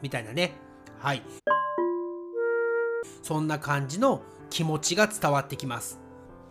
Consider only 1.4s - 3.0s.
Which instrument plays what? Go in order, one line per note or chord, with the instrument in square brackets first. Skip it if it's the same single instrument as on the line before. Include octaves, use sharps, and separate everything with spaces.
[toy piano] D5 C6
F4
[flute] A#4